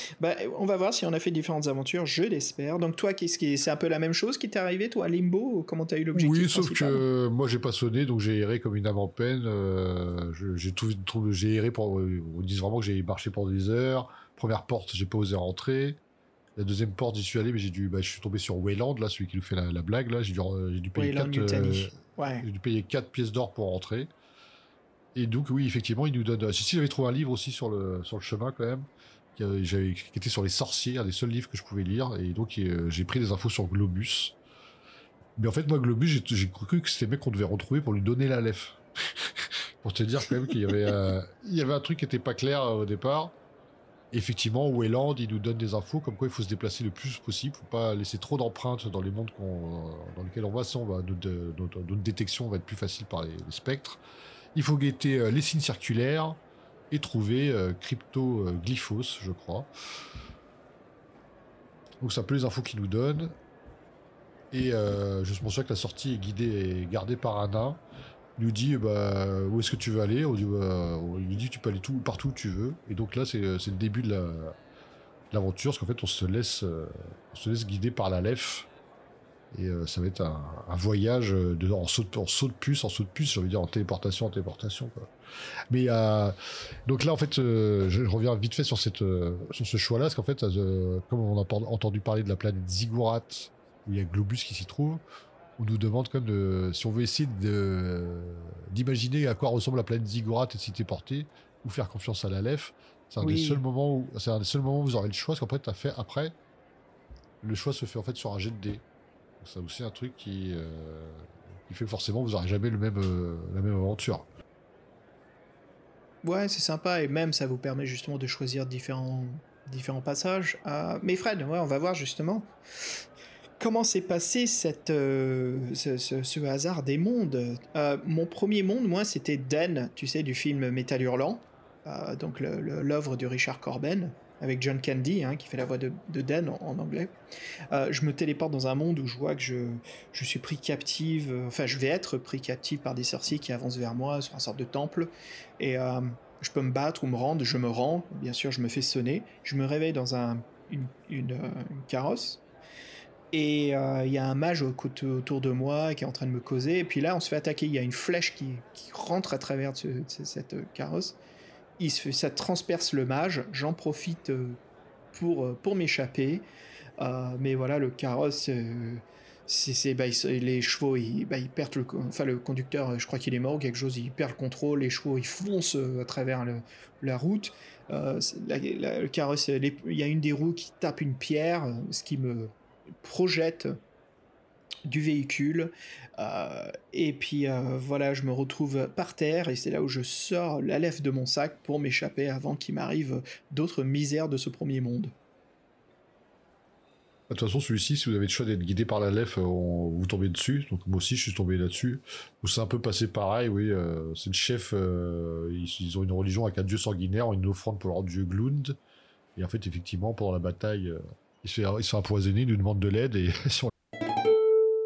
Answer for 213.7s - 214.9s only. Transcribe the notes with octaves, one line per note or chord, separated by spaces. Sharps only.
E5
E4
G#5
G5
A4